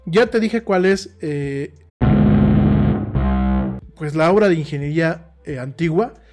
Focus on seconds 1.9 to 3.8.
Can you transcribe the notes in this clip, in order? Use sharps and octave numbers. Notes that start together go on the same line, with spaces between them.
G#1 D2 G#2 B2
C2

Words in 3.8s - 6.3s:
pues la obra de ingeniería eh, antigua,